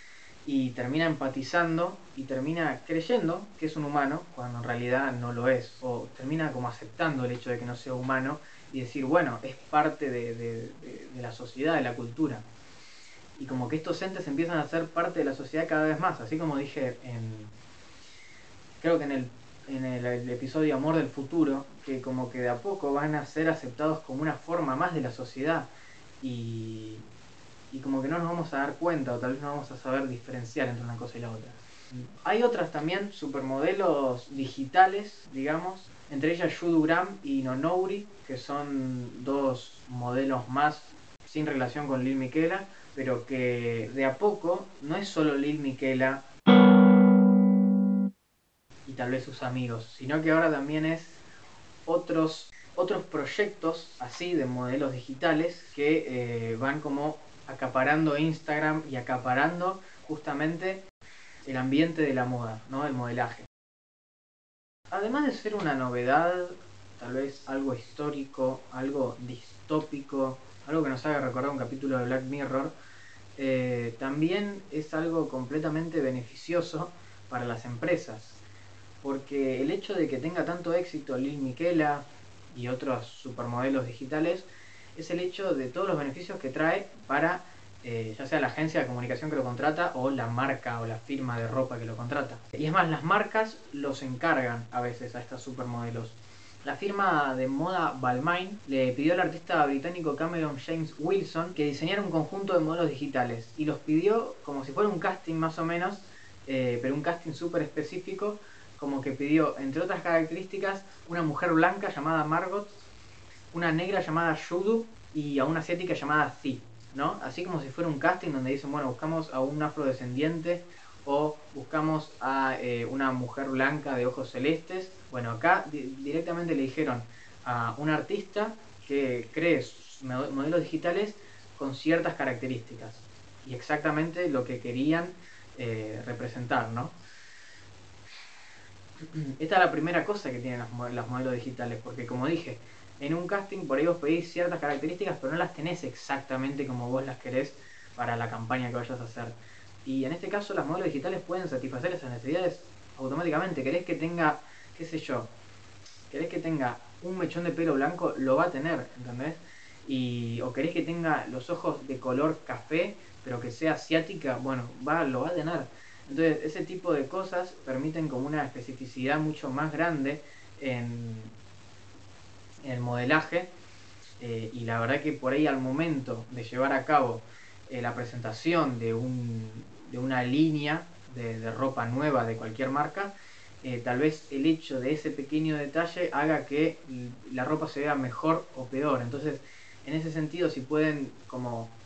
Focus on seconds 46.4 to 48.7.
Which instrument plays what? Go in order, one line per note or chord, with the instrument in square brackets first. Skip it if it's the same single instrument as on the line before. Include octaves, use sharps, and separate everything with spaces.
[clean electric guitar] G3 B3 A#4 B4 C#5 F#5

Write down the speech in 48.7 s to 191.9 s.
y tal vez sus amigos, sino que ahora también es otros, otros proyectos así de modelos digitales que eh, van como acaparando Instagram y acaparando justamente el ambiente de la moda, ¿no? El modelaje. Además de ser una novedad tal vez algo histórico, algo distópico, algo que nos haga recordar un capítulo de Black Mirror, eh, también es algo completamente beneficioso para las empresas. Porque el hecho de que tenga tanto éxito Lil Miquela y otros supermodelos digitales es el hecho de todos los beneficios que trae para eh, ya sea la agencia de comunicación que lo contrata o la marca o la firma de ropa que lo contrata. Y es más, las marcas los encargan a veces a estos supermodelos. La firma de moda Balmain le pidió al artista británico Cameron James Wilson que diseñara un conjunto de modelos digitales y los pidió como si fuera un casting más o menos, eh, pero un casting súper específico, como que pidió, entre otras características, una mujer blanca llamada Margot, una negra llamada Yudu y a una asiática llamada Zi, ¿no? Así como si fuera un casting donde dicen, bueno, buscamos a un afrodescendiente o buscamos a eh, una mujer blanca de ojos celestes. Bueno, acá directamente le dijeron a un artista que cree modelos digitales con ciertas características y exactamente lo que querían eh, representar, ¿no? Esta es la primera cosa que tienen las, modelos digitales, porque como dije, en un casting por ahí vos pedís ciertas características, pero no las tenés exactamente como vos las querés para la campaña que vayas a hacer. Y en este caso las modelos digitales pueden satisfacer esas necesidades automáticamente. ¿Querés que tenga, qué sé yo, querés que tenga un mechón de pelo blanco? Lo va a tener, ¿entendés? Y, o querés que tenga los ojos de color café, pero que sea asiática, bueno, va, lo va a tener. Entonces, ese tipo de cosas permiten como una especificidad mucho más grande en, el modelaje. Eh, y la verdad que por ahí al momento de llevar a cabo eh, la presentación de un, de una línea de, ropa nueva de cualquier marca, eh, tal vez el hecho de ese pequeño detalle haga que la ropa se vea mejor o peor. Entonces, en ese sentido, si pueden como